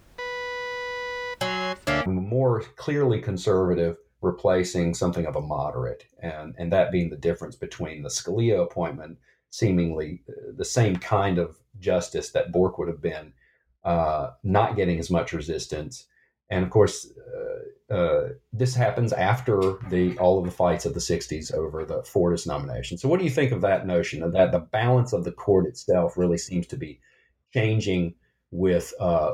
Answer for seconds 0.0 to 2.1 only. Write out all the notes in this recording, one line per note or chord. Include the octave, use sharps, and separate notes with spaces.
B4
F#3 G#5 C6
D2 A#3 C#4 D4 E5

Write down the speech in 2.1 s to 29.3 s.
more clearly conservative replacing something of a moderate, and and that being the difference between the Scalia appointment, seemingly uh, the same kind of justice that Bork would have been, uh, not getting as much resistance, and of course. Uh, uh, this happens after the all of the fights of the 60s over the Fortas nomination. So, what do you think of that notion of that the balance of the court itself really seems to be changing with uh,